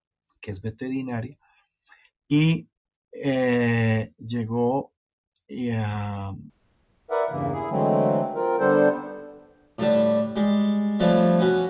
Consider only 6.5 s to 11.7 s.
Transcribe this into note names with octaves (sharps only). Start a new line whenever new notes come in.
E4 A#4 B4 D5 E5 F#5
E2 G2 C#3 E3 A#3
E4 G#4
D3 E3 F#3 G#3 A3 C4
C4 F4 A#4
D3 G3 B3 D4 A4 C5
A2 D3 G3 D4
G3 G#3
F3 G3 A3 C4 B4 C#5
B3 C#4 F#4 B4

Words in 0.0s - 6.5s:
que es veterinaria, y eh, llegó y